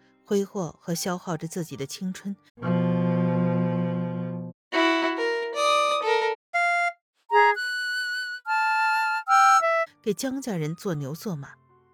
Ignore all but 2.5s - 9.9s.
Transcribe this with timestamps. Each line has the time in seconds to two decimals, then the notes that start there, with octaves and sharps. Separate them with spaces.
2.60 B2 F3
4.72 E4 F#4
5.17 A#4
5.55 D5 D#6
6.03 A4 A#4
6.54 F5
7.31 G#4 A#5
7.54 F#6
8.46 A5 F6
9.28 G5 E6 F6
9.61 E5